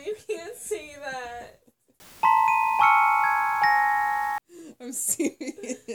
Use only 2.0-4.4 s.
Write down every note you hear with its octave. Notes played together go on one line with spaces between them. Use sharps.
A5 A#5 C6 B6
D#7
G#5 A5 C#6 E6 F6 C#7
G#6
G#5 A#6